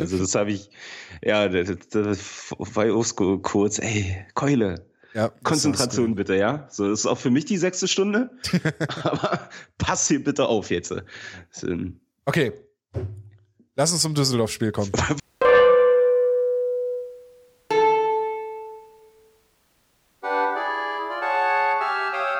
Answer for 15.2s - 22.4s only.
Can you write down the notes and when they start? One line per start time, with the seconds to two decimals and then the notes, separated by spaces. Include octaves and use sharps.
15.42 B4 C5 D5
17.70 A4
20.23 D4 G4 B4 F#5
20.55 E4 G#4 D5
21.09 F4 D5
21.22 G#4 C#5 F#5 A5 C#6
21.81 G4 E5 G#5 E6 F6
22.13 C#5 F5 G5 D#6 E6